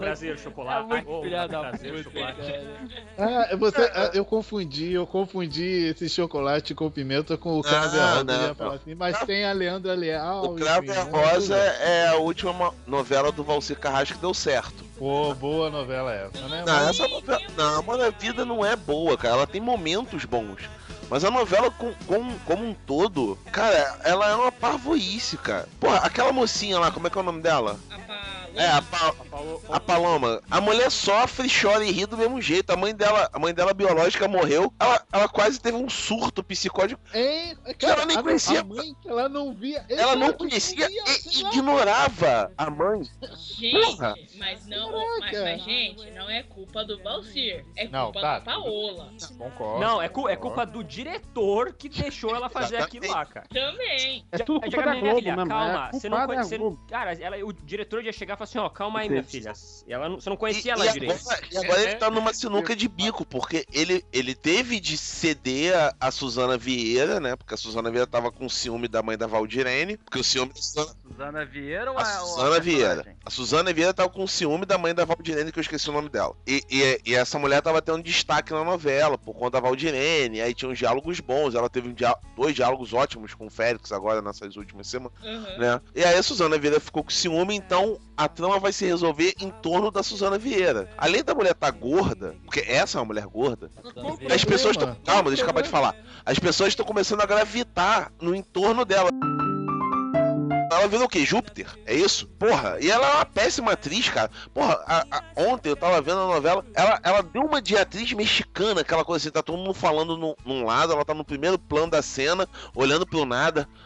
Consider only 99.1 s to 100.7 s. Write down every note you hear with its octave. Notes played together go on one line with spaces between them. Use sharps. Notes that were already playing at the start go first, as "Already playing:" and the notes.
Already playing: C4
D3 E6
E6
G3
C4 D6
C6
C4 D6
D3 E5
D3
F5